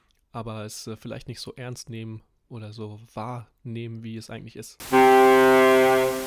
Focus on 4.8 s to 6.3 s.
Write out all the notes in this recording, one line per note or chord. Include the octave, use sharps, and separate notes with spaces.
C3